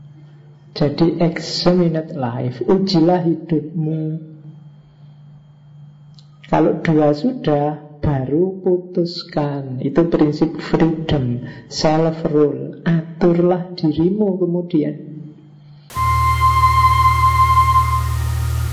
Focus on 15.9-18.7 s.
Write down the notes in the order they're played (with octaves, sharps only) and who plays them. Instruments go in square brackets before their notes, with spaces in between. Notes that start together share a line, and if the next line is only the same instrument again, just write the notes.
[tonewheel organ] D#2 A#2 [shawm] C6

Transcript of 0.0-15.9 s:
Jadi examinate life Ujilah hidupmu. Kalau dua sudah Baru putuskan. Itu prinsip freedom Self-rule Aturlah dirimu kemudian.